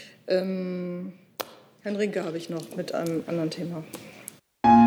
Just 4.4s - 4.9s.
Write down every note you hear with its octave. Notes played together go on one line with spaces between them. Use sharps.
A#2 G#5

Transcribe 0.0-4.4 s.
Ähm, Herrn Rinke habe ich noch mit einem anderen Thema.